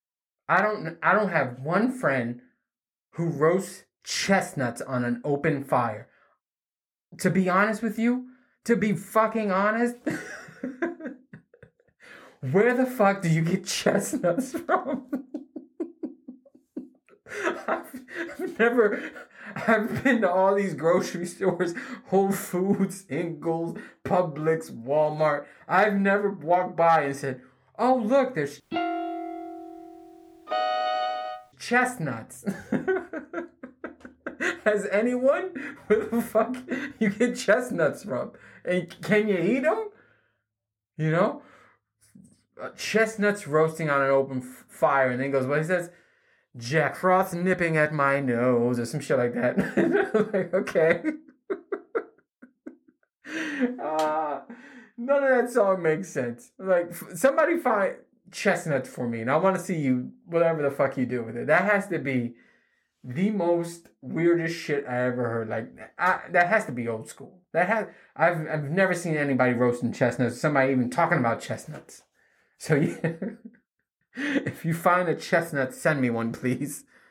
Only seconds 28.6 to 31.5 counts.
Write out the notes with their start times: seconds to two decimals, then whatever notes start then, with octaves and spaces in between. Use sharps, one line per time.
28.72 E4 F#4 F5
30.48 D#5 F#5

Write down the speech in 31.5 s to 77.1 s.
chestnuts. Has anyone? Where the fuck you get chestnuts from? And can you eat them? You know? Uh, chestnuts roasting on an open fire, and then goes, what he says? Jack Frost nipping at my nose, or some shit like that. like, okay. uh, none of that song makes sense. Like, somebody find chestnuts for me, and I want to see you, whatever the fuck you do with it. That has to be the most weirdest shit I ever heard. Like I, that has to be old school. That has I've I've never seen anybody roasting chestnuts. Somebody even talking about chestnuts. So yeah, if you find a chestnut, send me one, please.